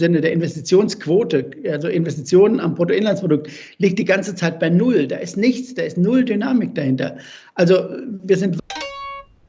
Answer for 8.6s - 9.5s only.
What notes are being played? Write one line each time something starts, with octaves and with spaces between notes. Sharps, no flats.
G5
D#4
C#5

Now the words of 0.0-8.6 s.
Sinne der Investitionsquote, also Investitionen am Bruttoinlandsprodukt, liegt die ganze Zeit bei Null. Da ist nichts, da ist Null Dynamik dahinter. Also wir sind